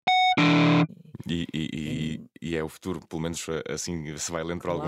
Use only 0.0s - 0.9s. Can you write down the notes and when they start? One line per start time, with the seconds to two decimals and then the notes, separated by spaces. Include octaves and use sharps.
0.08 F#5
0.38 E3 D4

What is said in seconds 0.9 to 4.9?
E, e, e, e, é o futuro, pelo menos assim, se vai lendo para claro.